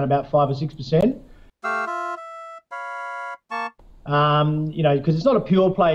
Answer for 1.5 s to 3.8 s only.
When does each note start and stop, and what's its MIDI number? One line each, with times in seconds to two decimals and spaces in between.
1.64 1.85 57
1.64 1.85 67
1.64 1.85 77
1.64 1.85 88
1.87 2.15 65
1.87 2.15 76
2.17 2.58 76
2.71 3.34 73
2.71 3.34 77
2.71 3.34 83
3.51 3.67 58
3.51 3.67 81
3.51 3.67 85